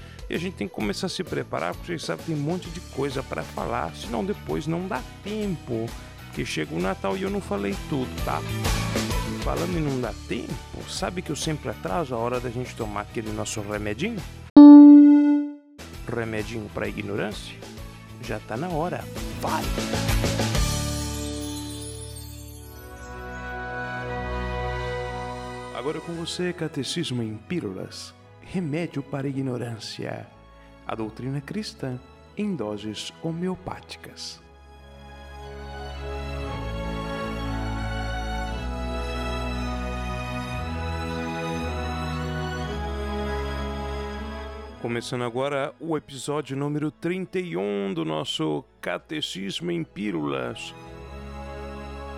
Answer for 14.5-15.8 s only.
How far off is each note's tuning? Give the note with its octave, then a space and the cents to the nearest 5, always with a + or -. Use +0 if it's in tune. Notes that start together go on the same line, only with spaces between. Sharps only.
D4 -15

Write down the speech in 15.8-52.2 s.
Remedinho para ignorância? Já tá na hora. Vai! Agora com você, Catecismo em Pílulas, remédio para ignorância. A doutrina cristã, em doses homeopáticas. Começando agora o episódio número 31 do nosso Catecismo em Pílulas.